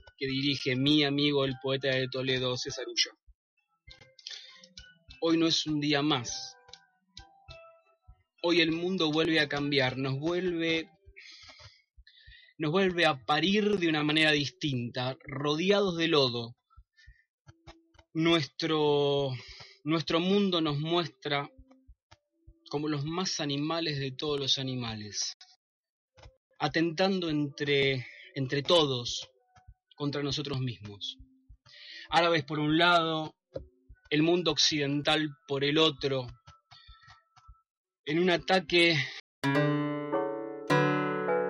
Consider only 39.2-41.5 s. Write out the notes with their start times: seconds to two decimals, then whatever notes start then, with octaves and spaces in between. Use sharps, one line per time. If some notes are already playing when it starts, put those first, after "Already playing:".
39.44 C#3
39.55 D3 C#4 G#4 D5
40.12 E4 G#4 C#5 F#5 C#6
40.70 D3 F#3 B4 F#5 B5
41.28 B4 E5 G#5